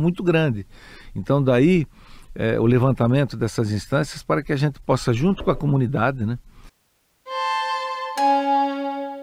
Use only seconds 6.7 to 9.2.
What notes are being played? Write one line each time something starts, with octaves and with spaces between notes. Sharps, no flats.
C5 A5
C#4 G#5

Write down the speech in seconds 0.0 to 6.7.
muito grande. Então daí é, o levantamento dessas instâncias para que a gente possa junto com a comunidade, né,